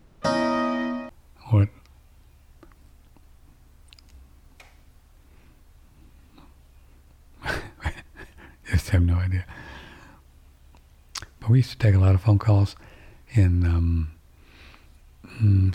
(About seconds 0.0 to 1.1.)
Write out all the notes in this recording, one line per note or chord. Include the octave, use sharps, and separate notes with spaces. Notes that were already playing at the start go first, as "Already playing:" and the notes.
B3 C#4 D#4 E4 D#5